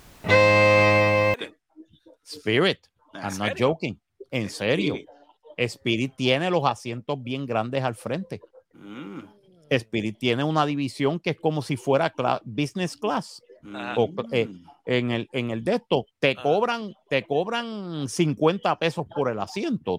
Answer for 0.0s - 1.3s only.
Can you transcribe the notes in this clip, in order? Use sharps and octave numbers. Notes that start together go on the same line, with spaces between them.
G#2 C5